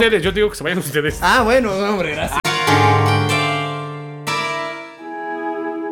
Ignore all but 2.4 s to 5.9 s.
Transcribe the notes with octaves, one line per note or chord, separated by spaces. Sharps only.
F4 A#4 C#5 F5 F#5
G#2 D3 G#3 C#4 G4
F#5 G5
C5 D5 E5 F5
E4 A#4 D5 E5
E4 G#4